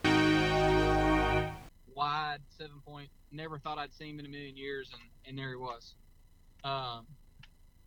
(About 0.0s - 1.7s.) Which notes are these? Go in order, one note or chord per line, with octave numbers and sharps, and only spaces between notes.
G#1 D#3 D#4 F#4 G5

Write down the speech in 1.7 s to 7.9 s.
wide seven point. Never thought I'd see him in a million years, and and there he was. Um,